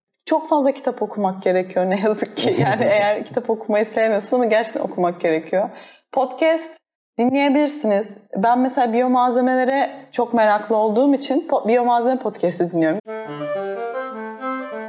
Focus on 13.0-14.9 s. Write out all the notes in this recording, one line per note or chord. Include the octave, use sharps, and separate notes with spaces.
A3
D3
D5
G3
A#3
C4
A3
C4
D5
A3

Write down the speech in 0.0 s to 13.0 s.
çok fazla kitap okumak gerekiyor ne yazık ki. Yani eğer kitap okumayı sevmiyorsun ama gerçekten okumak gerekiyor. Podcast dinleyebilirsiniz. Ben mesela biyomalzemelere çok meraklı olduğum için biyomalzeme podcast'i dinliyorum.